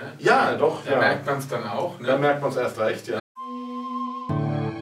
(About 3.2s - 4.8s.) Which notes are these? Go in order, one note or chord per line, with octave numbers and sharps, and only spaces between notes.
B3 C6
A2 D3 G5 G#5 C#6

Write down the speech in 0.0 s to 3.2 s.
Ja, ja doch. Da ja. merkt man es dann auch. Ne? Da merkt man es erst recht, ja.